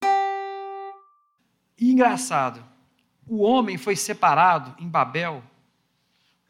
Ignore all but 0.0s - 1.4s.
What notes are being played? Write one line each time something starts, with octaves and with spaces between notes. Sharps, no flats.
G4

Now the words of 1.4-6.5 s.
e engraçado, o homem foi separado em Babel,